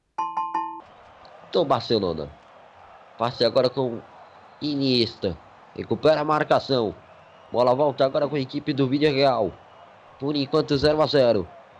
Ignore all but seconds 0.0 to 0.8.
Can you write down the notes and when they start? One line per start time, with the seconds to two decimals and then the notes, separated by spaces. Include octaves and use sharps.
0.18 E4 A5 C6
0.37 A5 C6
0.54 E4 A5 C6